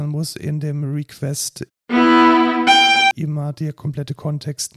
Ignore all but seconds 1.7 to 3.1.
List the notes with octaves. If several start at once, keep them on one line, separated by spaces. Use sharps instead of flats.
B3 E4
G5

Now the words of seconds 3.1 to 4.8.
immer der komplette Kontext